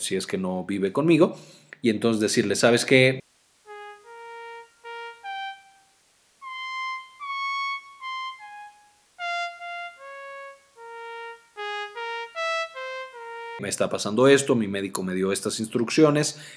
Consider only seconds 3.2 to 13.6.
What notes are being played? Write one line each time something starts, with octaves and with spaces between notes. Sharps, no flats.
G#4
A#4
A#4
G5
C6
C#6
C6
G#5
F5
F5
C#5
A#4
G#4
A#4
E5
C5
A#4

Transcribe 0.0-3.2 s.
Si es que no vive conmigo. Y entonces decirle, ¿sabes qué?